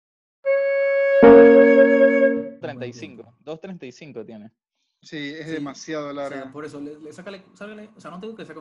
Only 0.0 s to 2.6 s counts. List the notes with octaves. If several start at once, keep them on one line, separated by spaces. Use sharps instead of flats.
C#5
A#3 C#4 A#4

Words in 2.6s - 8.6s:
35. tiempo. 2.35 tiene. Sí, es Sí. demasiado O larga. sea, por eso, le, le- sácale, sácale- o sea, no tengo que sacar